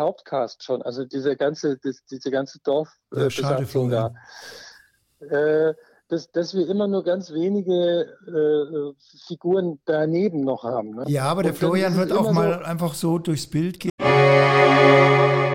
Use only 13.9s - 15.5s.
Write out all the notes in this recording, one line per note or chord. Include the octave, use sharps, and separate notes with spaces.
C#3 C#4 F#4 G#4 D5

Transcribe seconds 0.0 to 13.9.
Hauptcast schon, also diese ganze, das, diese ganze Dorf ja, schade, da. Äh, dass, dass wir immer nur ganz wenige äh, Figuren daneben noch haben. Ne? Ja, aber der Florian wird auch mal so einfach so durchs Bild gehen.